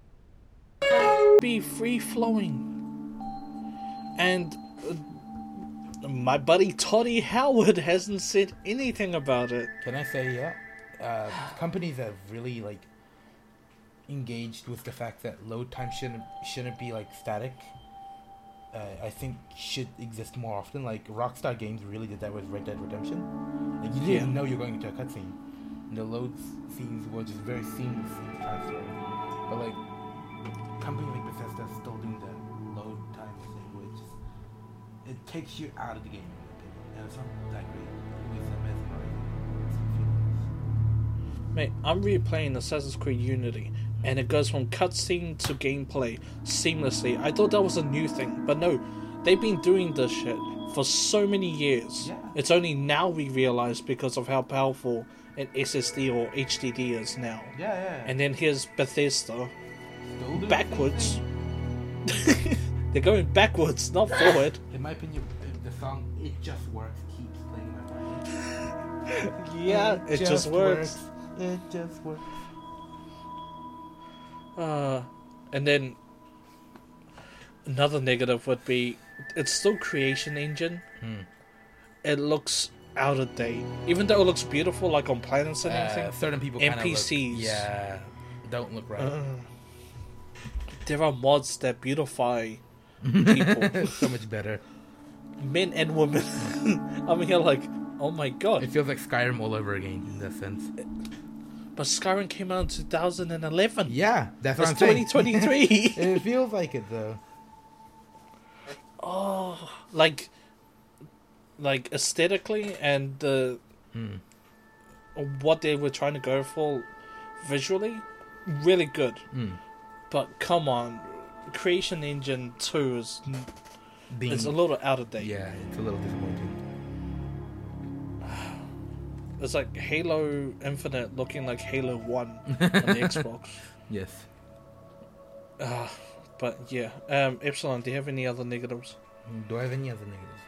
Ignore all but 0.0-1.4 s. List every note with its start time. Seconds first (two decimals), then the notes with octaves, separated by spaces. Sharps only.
0.82 C#5
0.90 A#3
0.99 G#4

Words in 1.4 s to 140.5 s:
be free flowing. And uh, my buddy Toddy Howard hasn't said anything about it. Can I say yeah? Uh, companies have really like engaged with the fact that load time shouldn't shouldn't be like static. Uh, I think should exist more often. Like Rockstar Games really did that with Red Dead Redemption. Like you didn't Yeah. know you're going into a cutscene. And the load scenes were just very seamlessly transferred. But like company like Bethesda is still doing that load time thing, which it takes you out of the game in my opinion, and it's not that great. Mate, I'm replaying Assassin's Creed Unity, and it goes from cutscene to gameplay seamlessly. I thought that was a new thing, but no, they've been doing this shit for so many years. Yeah. It's only now we realize because of how powerful an SSD or HDD is now. Yeah, yeah. And then here's Bethesda Still doing the backwards. They're going backwards, not forward. In my opinion, the song "It Just Works" keeps playing in my mind. Yeah, it, just, works. It just works. Uh, and then another negative would be it's still creation engine. Hmm. It looks out of date, even though it looks beautiful, like on planets and Uh, everything. certain people kinda NPCs. Look, yeah, don't look right. Uh, there are mods that beautify people, so much better. men and women. I'm here like, oh my god! It feels like Skyrim all over again in that sense. But Skyrim came out in 2011. Yeah, that's what It's 2023. it feels like it though. oh, like, like aesthetically and the Hmm. what they were trying to go for visually, really good. Hmm. But come on, Creation Engine Two is Being, it's a little out of date. yeah, it's a little disappointing. It's like Halo Infinite looking like Halo One on the Xbox. Yes. Uh, but yeah, um, Epsilon, do you have any other negatives? Mm, Do I have any other negatives?